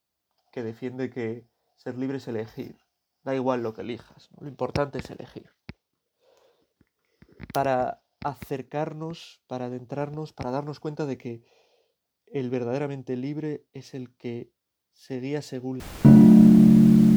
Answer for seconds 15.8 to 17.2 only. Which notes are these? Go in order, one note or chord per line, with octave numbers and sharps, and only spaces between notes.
C#3 F#3 A3 D4 F4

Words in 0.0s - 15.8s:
que defiende que ser libre es elegir. Da igual lo que elijas, lo importante es elegir. Para acercarnos, para adentrarnos, para darnos cuenta de que el verdaderamente libre es el que se guía según